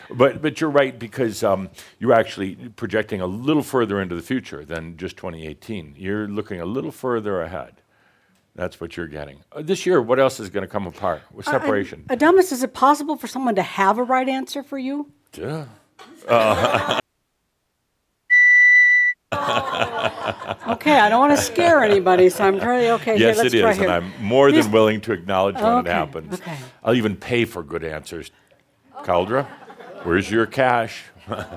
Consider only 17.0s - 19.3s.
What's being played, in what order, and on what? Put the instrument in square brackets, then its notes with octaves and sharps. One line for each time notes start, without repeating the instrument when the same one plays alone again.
[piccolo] B6